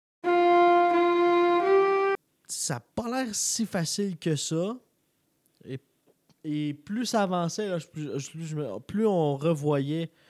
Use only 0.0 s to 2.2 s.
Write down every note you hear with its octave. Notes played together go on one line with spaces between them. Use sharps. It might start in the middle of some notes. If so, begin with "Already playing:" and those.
F4
F4
G4